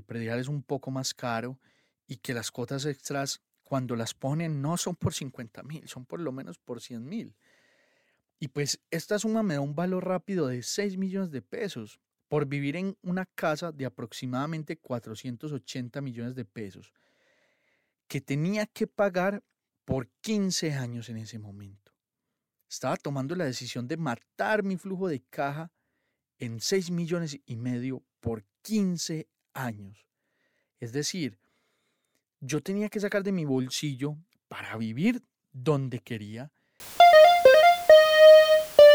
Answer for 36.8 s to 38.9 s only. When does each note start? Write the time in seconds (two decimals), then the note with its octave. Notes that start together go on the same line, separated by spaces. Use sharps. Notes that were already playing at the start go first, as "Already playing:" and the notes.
37.00 F5
37.13 D#5
37.24 F5
37.45 C5
37.54 D#5
37.63 F5
37.89 D#5
38.79 D5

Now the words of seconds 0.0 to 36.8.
el predial es un poco más caro y que las cuotas extras, cuando las ponen, no son por 50 mil, son por lo menos por 100 mil. Y pues esta suma me da un valor rápido de 6 millones de pesos por vivir en una casa de aproximadamente 480 millones de pesos que tenía que pagar por 15 años en ese momento. Estaba tomando la decisión de matar mi flujo de caja en 6 millones y medio por 15 años. Es decir, yo tenía que sacar de mi bolsillo para vivir donde quería